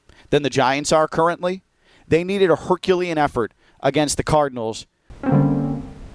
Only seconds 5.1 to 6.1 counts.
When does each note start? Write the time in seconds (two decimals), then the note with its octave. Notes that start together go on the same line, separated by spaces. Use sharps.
5.23 C#4
5.26 C4
5.29 A#3
5.32 D3
5.34 G3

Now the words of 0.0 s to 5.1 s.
than the Giants are currently. They needed a Herculean effort against the Cardinals